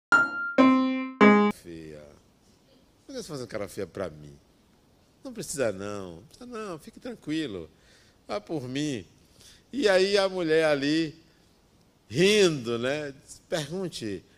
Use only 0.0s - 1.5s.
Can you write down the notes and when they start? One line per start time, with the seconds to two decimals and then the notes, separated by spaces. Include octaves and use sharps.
0.12 F6
0.58 C4
1.21 G#3